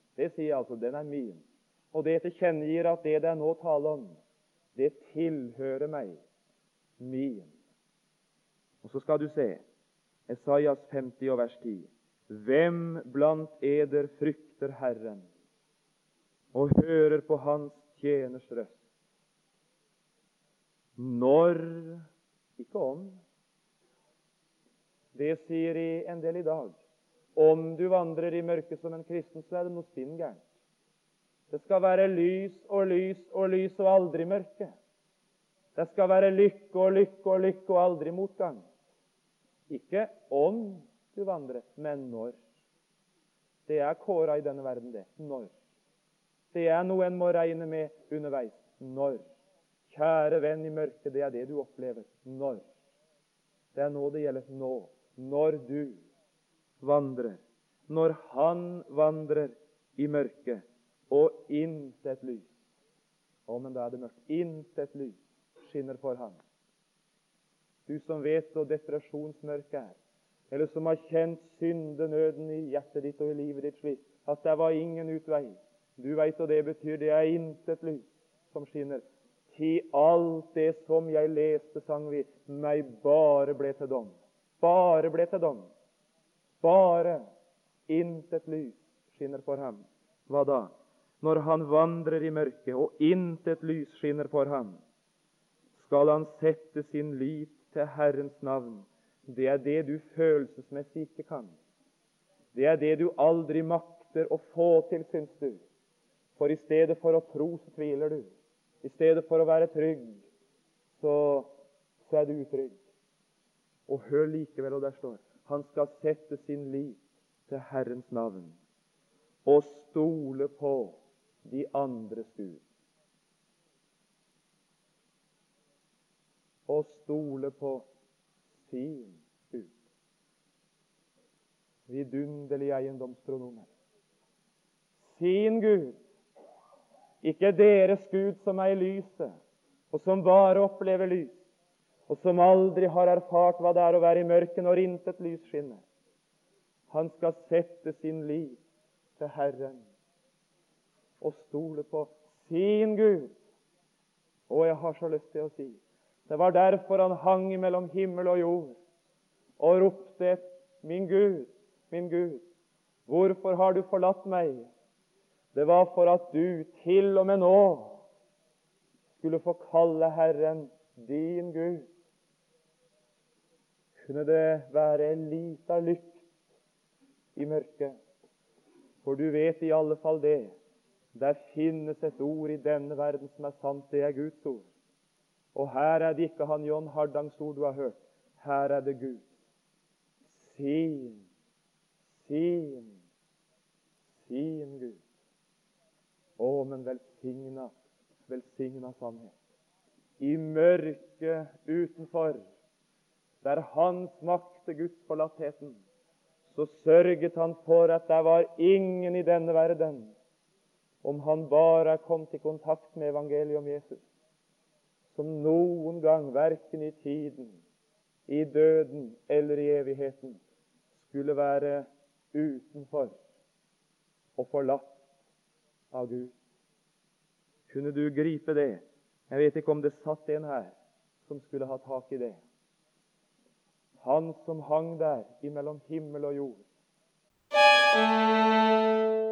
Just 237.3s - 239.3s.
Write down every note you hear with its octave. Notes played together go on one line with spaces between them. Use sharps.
D5 G#5
A3